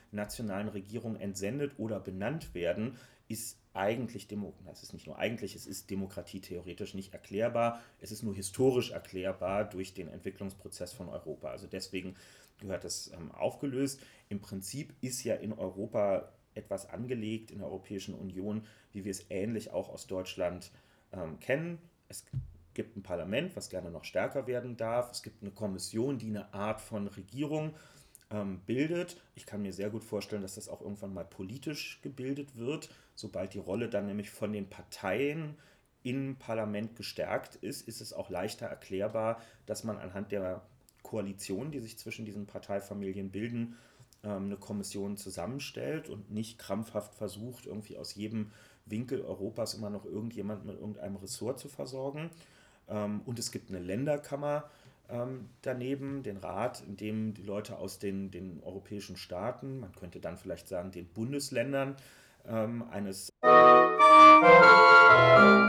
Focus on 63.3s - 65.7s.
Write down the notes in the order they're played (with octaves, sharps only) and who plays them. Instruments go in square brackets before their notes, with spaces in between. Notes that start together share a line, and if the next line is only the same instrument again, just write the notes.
[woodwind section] E3 B3 F#4 A4 D#5
D#4 D6
E3 F#3 C5 F5
F2 A4 F5 B5 C#6 F6
E2 B2 F4 E5
C2 G#3 D6 F6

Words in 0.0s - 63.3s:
nationalen Regierungen entsendet oder benannt werden, ist eigentlich Demokratie, es ist nicht nur eigentlich, es ist Demokratie theoretisch nicht erklärbar, es ist nur historisch erklärbar durch den Entwicklungsprozess von Europa. Also deswegen gehört das ähm, aufgelöst. Im Prinzip ist ja in Europa etwas angelegt, in der Europäischen Union, wie wir es ähnlich auch aus Deutschland ähm, kennen. Es gibt ein Parlament, was gerne noch stärker werden darf. Es gibt eine Kommission, die eine Art von Regierung ähm, bildet. Ich kann mir sehr gut vorstellen, dass das auch irgendwann mal politisch gebildet wird, sobald die Rolle dann nämlich von den Parteien im Parlament gestärkt ist, ist es auch leichter erklärbar, dass man anhand der Koalition, die sich zwischen diesen Parteifamilien bilden, ähm, eine Kommission zusammenstellt und nicht krampfhaft versucht, irgendwie aus jedem Winkel Europas immer noch irgendjemand mit irgendeinem Ressort zu versorgen. Ähm, und es gibt eine Länderkammer ähm, daneben, den Rat, in dem die Leute aus den, den europäischen Staaten, man könnte dann vielleicht sagen den Bundesländern eines,